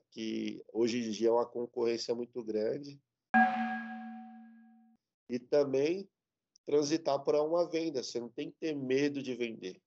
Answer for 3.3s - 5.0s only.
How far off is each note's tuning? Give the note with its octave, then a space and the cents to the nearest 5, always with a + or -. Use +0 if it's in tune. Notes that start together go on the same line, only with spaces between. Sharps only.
A#3 -45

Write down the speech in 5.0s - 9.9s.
e também transitar para uma venda. Você não tem que ter medo de vender.